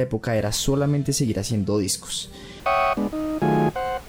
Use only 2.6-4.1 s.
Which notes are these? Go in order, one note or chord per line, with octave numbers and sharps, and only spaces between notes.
C#5 E5 F#5 G5 C#6 D#6
G#3 B3 D4
D#4
D#3 F#3 A3 F4 G#4 G#5
C5 F#5